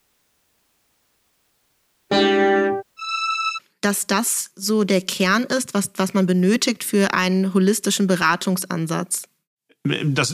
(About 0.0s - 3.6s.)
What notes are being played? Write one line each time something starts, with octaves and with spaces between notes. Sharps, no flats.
G3 G#3 D4 E4 G4
E6